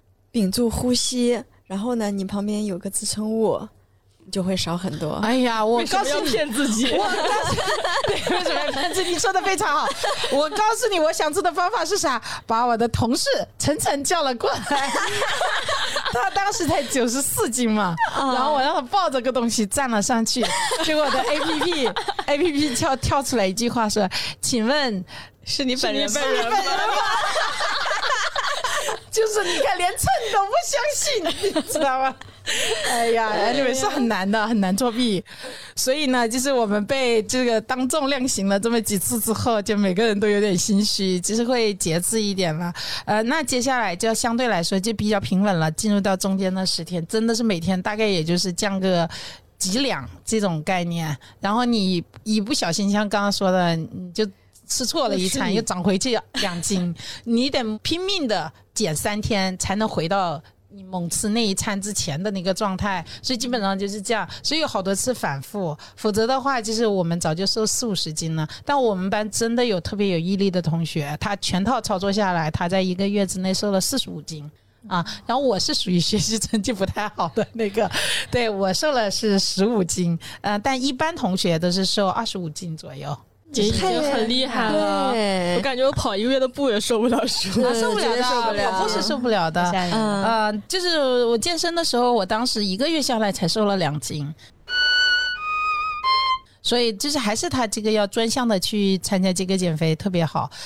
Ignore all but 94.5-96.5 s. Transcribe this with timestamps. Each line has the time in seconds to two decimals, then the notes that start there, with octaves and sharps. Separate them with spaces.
94.70 F#6
95.38 D#6
96.05 C6